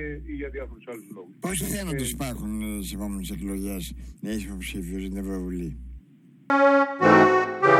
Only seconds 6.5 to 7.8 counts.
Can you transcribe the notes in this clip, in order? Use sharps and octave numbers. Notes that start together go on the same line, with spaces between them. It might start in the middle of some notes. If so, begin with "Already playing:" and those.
Already playing: C#4
G#2 E3 A3 C4 F#4
C#3 E3 G4